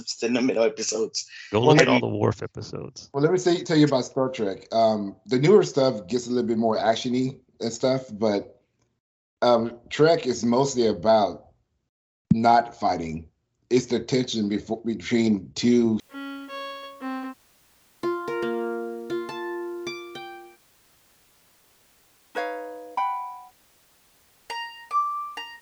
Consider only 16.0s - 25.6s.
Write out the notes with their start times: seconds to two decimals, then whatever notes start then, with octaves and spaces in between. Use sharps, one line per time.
16.11 C#4
16.49 C#5
17.01 C4
18.03 F4
18.28 A#4
18.42 A#3
19.10 F4
19.29 A5
19.87 D6
20.15 G5
22.35 D#4 B4 C#5 F5
22.97 F#5 G5 B5
24.50 A#5
24.91 D6
25.37 A#5